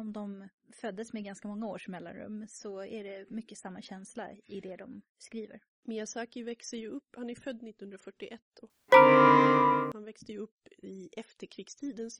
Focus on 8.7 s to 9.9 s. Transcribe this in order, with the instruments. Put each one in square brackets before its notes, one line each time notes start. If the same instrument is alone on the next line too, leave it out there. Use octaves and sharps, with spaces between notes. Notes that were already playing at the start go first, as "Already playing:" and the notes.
[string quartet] D3 D#3 C4 [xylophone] C5 A#5 [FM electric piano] B5 D6 F6